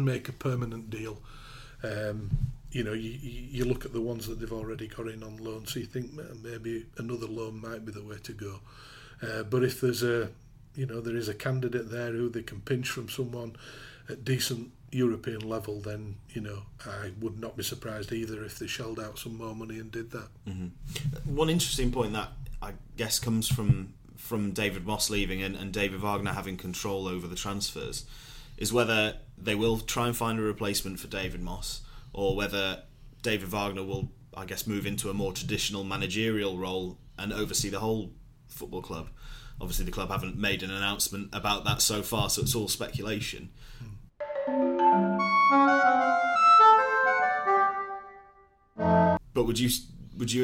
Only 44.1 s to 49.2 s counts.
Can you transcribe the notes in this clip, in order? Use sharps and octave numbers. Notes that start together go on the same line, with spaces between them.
D5
C#5
C4
F4
A5
G3
C#6
C#4
F#5
C4
F5
E6
A4
C5
F#5
D5
G4
F2 A3 D#4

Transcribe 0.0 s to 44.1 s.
make a permanent deal, um, you know, you, you look at the ones that they've already got in on loan, so you think maybe another loan might be the way to go. Uh, but if there's a, you know, there is a candidate there who they can pinch from someone at decent European level, then you know I would not be surprised either if they shelled out some more money and did that. Mm-hmm. One interesting point that I guess comes from from David Moss leaving and, and David Wagner having control over the transfers is whether they will try and find a replacement for David Moss or whether David Wagner will, I guess, move into a more traditional managerial role and oversee the whole football club. Obviously, the club haven't made an announcement about that so far, so it's all speculation. Hmm.